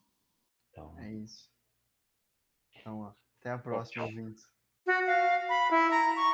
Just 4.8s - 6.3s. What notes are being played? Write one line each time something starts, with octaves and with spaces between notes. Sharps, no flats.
F#4
F5
B5
E4
A#5
C#6